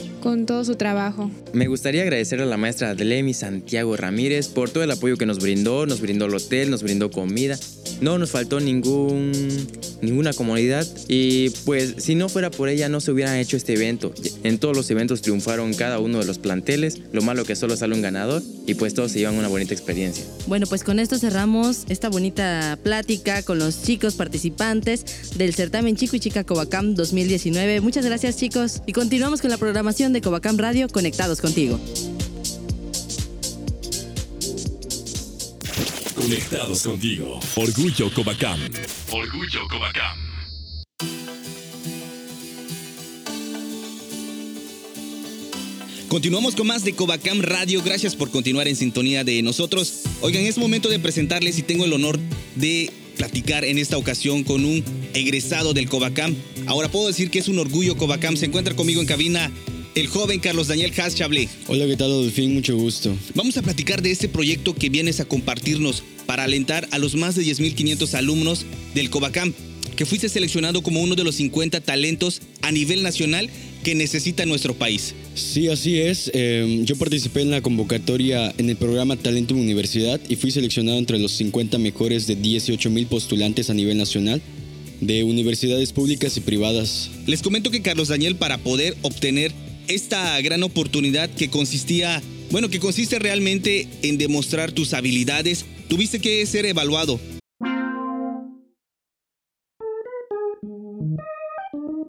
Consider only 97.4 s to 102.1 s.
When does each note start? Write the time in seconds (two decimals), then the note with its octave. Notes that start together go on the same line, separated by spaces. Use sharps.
97.61 A#3 C4 F4
99.80 A4
100.05 B4
100.31 G#4
100.63 G#3
101.00 D#3
101.18 D#5
101.58 G5
101.73 D4
101.88 D#4